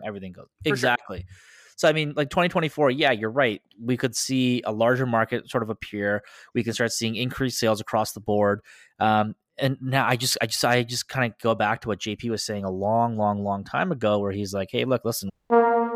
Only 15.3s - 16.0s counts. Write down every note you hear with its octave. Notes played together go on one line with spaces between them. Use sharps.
A#3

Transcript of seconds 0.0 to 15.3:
everything goes For sure. exactly. So I mean, like 2024, yeah, you're right. We could see a larger market sort of appear. We can start seeing increased sales across the board. Um, and now I just, I just, I just kind of go back to what JP was saying a long, long, long time ago, where he's like, "Hey, look, listen,